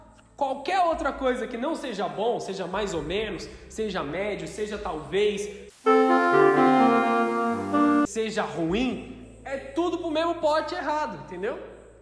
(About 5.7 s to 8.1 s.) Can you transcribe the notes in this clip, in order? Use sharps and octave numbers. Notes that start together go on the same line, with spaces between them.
C4 A4
F4
D3 G4
C4 F4
A#3
A#3
A#3
G2
A#3 D4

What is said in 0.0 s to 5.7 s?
Qualquer outra coisa que não seja bom, seja mais ou menos, seja médio, seja talvez,